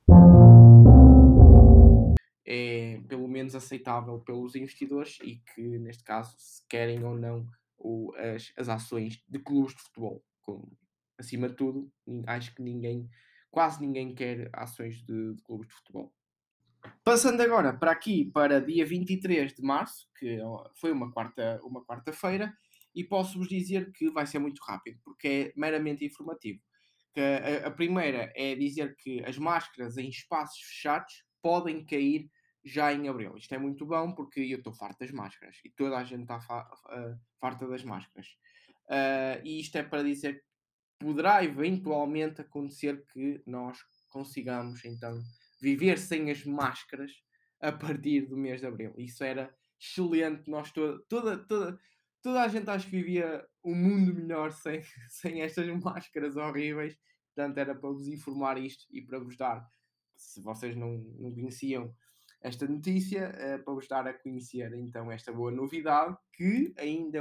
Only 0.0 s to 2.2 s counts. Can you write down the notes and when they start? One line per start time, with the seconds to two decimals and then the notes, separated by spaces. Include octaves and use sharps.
0.08 F2 F3
0.33 A#2
0.85 C#2 B2 C4
1.36 A1 D#2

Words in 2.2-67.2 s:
é pelo menos aceitável pelos investidores e que, neste caso, se querem ou não o, as, as ações de clubes de futebol. Com, acima de tudo, acho que ninguém, quase ninguém quer ações de, de clubes de futebol. Passando agora para aqui, para dia 23 de março, que foi uma quarta-feira, uma quarta e posso-vos dizer que vai ser muito rápido, porque é meramente informativo. A, a primeira é dizer que as máscaras em espaços fechados podem cair já em abril. Isto é muito bom porque eu estou farto das máscaras e toda a gente está uh, farta das máscaras. Uh, e isto é para dizer que poderá eventualmente acontecer que nós consigamos então viver sem as máscaras a partir do mês de abril. Isso era excelente. Nós toda, toda, toda, toda a gente acho que vivia um mundo melhor sem, sem estas máscaras horríveis. Portanto, era para vos informar isto e para vos dar, se vocês não, não conheciam esta notícia uh, para vos dar a conhecer então esta boa novidade que ainda é